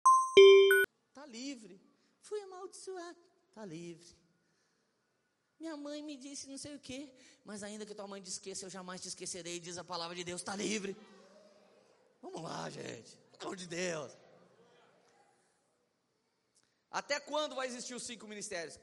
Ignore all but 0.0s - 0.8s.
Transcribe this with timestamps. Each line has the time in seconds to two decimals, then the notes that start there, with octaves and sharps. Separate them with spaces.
0.06 C6
0.37 G4
0.71 F#6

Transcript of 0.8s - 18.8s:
Está livre. Fui amaldiçoado. Está livre. Minha mãe me disse não sei o que, mas ainda que tua mãe te esqueça, eu jamais te esquecerei, diz a palavra de Deus, está livre. Vamos lá, gente, pelo amor de Deus. Até quando vai existir os cinco ministérios?